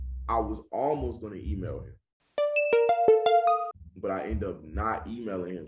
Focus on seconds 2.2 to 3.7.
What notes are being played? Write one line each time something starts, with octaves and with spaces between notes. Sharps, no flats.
D5
E7
A#4
F5
A4
F5
D#6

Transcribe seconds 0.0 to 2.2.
I was almost going to email him